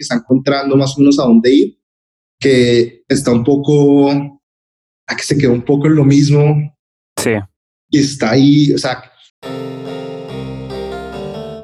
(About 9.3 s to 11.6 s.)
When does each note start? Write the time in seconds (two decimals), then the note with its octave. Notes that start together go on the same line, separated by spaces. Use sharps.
9.43 F2 C3 D#3 A4
9.85 F2 C3 D#3
10.29 C2 C3 D#3
10.70 C2 C3 D#3 G4
10.92 F4
11.13 D#2 D3 G3
11.34 A3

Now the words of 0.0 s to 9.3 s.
que está encontrando más o menos a dónde ir, que está un poco, a que se quedó un poco en lo mismo. Sí. Y está ahí, o sea,